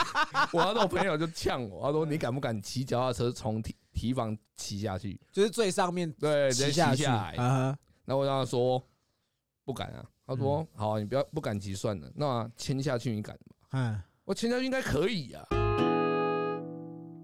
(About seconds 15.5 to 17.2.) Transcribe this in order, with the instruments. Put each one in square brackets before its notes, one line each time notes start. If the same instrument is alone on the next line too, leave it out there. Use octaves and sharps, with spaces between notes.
[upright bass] G#1 [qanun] F4 E5 [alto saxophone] G#4
[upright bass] A#2 [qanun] E3 B3 D4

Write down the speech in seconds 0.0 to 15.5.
我那种朋友就呛我，他说你敢不敢骑脚踏车从体体坊骑下去？就是最上面对，直接骑下去。下来。啊然后我让他说不敢啊，他说好啊，你不要不敢骑算了，那牵下去你敢吗？嗯，我牵下去应该可以啊。